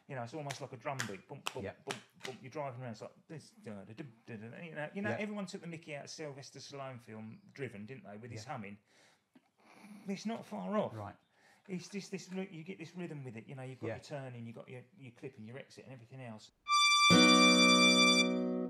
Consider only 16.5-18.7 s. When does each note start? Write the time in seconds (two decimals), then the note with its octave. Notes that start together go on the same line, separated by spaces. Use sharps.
16.69 D6
17.10 F#3 B3 D#4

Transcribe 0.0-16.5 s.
You know, it's almost like a drum beat. Bump, bump, Yeah. bump, bump. You're driving around. It's like this. da, da, da, da, da, You know, you know. Yeah. Everyone took the Mickey out of Sylvester Stallone film Driven, didn't they, with his humming? It's not far off. Right. It's just this. You get this rhythm with it. You know, you've got Yeah. your turning, you've got your your clip and your exit, and everything else.